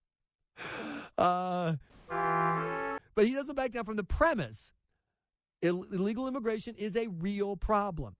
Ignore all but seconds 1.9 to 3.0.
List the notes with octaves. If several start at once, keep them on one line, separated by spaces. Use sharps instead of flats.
E3 F4 G4
C#4 A4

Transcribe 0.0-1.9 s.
Uh,